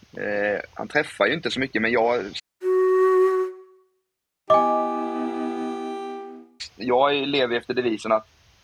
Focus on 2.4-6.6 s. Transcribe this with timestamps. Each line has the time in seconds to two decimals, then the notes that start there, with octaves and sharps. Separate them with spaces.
2.63 F#4
4.50 B3 E4 G4 D#5 G#5 D6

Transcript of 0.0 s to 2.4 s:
Eh, han träffar ju inte så mycket, men jag,